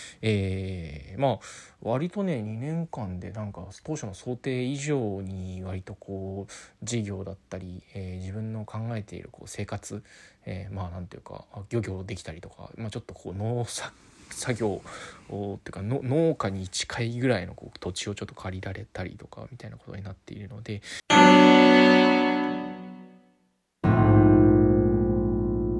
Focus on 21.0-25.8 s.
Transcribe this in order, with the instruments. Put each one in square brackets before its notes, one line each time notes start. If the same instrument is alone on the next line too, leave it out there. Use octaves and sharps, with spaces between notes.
[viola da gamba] F#3 B3 [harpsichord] D4
[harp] A#1 G#2 A3 C4